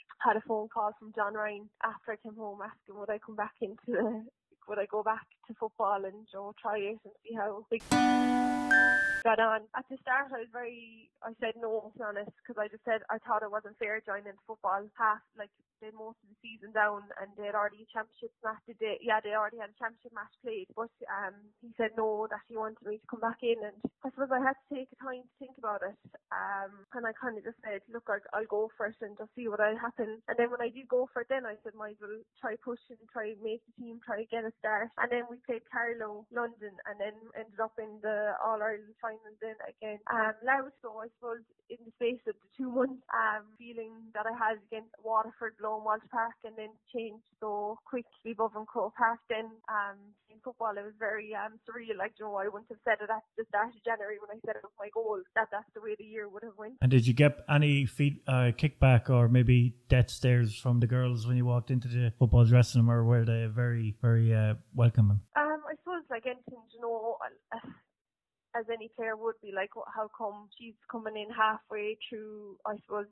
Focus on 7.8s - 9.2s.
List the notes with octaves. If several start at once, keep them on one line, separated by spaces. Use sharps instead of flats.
B3 D4
G6 A6